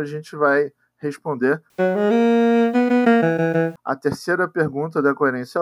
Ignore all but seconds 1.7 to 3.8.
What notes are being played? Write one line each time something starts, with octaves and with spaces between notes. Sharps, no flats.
F#3
G#3
A#3
B3
B3
A#3
E3
E3
E3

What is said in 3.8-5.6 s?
a terceira pergunta da coerência